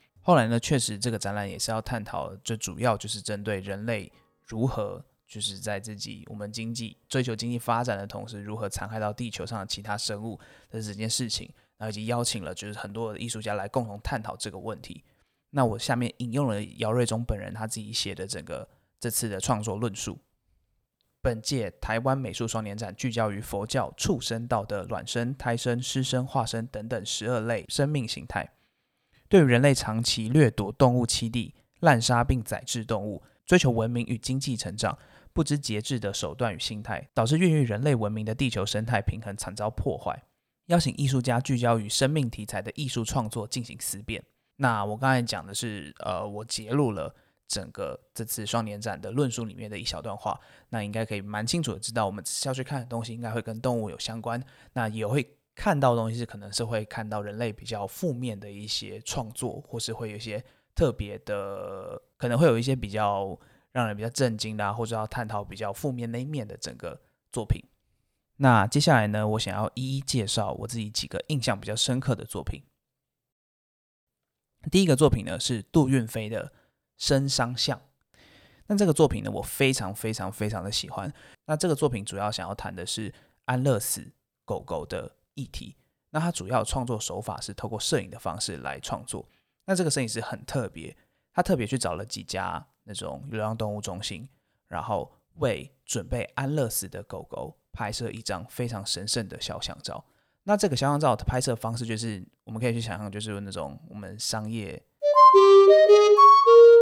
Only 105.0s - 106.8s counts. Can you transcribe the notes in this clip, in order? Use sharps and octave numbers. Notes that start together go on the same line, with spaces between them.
D5
C6
G4
D#5
G#4
C#6
A#4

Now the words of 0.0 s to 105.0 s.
后来呢，确实这个展览也是要探讨，最主要就是针对人类如何就是在自己我们经济追求经济发展的同时，如何残害到地球上的其他生物的这件事情，然后以及邀请了就是很多的艺术家来共同探讨这个问题。那我下面引用了姚瑞忠本人他自己写的整个这次的创作论述。本届台湾美术双年展聚焦于佛教畜生道的卵生、胎生、湿生、化生等等十二类生命形态，对于人类长期掠夺动物栖地、滥杀并宰制动物、追求文明与经济成长、不知节制的手段与心态，导致孕育人类文明的地球生态平衡惨遭破坏。邀请艺术家聚焦于生命题材的艺术创作进行思辨。那我刚才讲的是，呃，我揭露了整个这次双年展的论述里面的一小段话，那应该可以蛮清楚的知道，我们要去看的东西应该会跟动物有相关，那也会看到东西是可能是会看到人类比较负面的一些创作，或是会有一些特别的，可能会有一些比较让人比较震惊的，或者要探讨比较负面那一面的整个作品。那接下来呢，我想要一一介绍我自己几个印象比较深刻的作品。第一个作品呢是杜运飞的《生伤像》，那这个作品呢我非常非常非常的喜欢。那这个作品主要想要谈的是安乐死狗狗的议题。那它主要创作手法是透过摄影的方式来创作。那这个摄影师很特别，他特别去找了几家那种流浪动物中心，然后为准备安乐死的狗狗拍摄一张非常神圣的肖像照。那这个肖像照的拍摄方式，就是我们可以去想象，就是那种我们商业